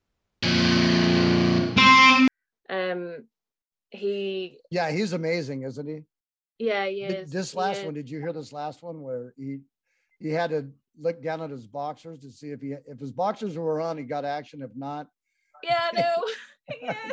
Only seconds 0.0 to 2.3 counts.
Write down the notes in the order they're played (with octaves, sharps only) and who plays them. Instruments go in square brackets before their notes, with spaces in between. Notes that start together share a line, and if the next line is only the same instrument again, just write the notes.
[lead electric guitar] F2 A#2
[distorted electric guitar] C4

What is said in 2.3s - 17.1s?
Um he Yeah, he's amazing, isn't he? Yeah, yeah. This last one, did you hear this last one where he he had to look down at his boxers to see if he if his boxers were on, he got action. If not, yeah, no, yeah.